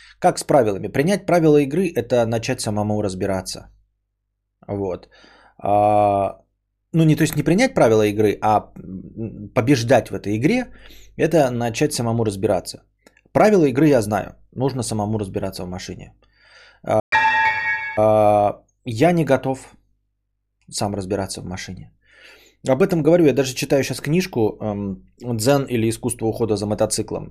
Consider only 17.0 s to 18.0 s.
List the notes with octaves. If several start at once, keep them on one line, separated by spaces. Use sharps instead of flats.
A5 G#6 A#6 D7
C#7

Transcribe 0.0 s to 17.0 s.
как с правилами? Принять правила игры– это начать самому разбираться. Вот. А, ну, не то есть не принять правила игры, а побеждать в этой игре– это начать самому разбираться. Правила игры я знаю, нужно самому разбираться в машине.